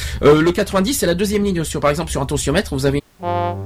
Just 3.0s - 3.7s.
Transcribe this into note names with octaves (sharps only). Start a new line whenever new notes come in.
G2 F3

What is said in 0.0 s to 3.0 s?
Euh, le 90, c'est la deuxième ligne sur, par exemple, sur un tensiomètre, vous avez